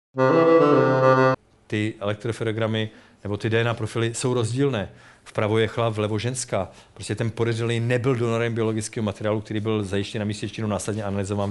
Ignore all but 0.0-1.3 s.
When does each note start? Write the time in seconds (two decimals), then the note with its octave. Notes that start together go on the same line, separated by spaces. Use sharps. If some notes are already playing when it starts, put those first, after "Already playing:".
0.17 C3
0.30 E3
0.45 E3
0.59 D3
0.73 C3
1.01 C3
1.15 C3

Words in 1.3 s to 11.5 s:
ty elektroferogramy nebo ty DNA profily jsou rozdílné. Vpravo je chlap, vlevo ženská. Prostě ten podezřelý nebyl donorem biologického materiálu, který byl zajištěn na místě činu následně analyzován